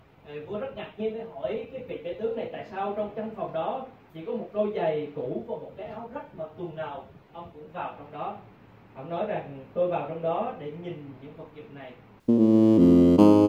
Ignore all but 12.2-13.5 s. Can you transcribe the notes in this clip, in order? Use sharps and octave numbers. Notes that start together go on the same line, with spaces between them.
A#2
A2
F2
G#2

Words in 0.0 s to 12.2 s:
À, vua rất ngạc nhiên để hỏi cái vị tỷ tướng này tại sao trong căn phòng đó chỉ có một đôi giày cũ và một cái áo rách mà tuần nào ông cũng vào trong đó. Ông nói rằng tôi vào trong đó để nhìn những vật dụng này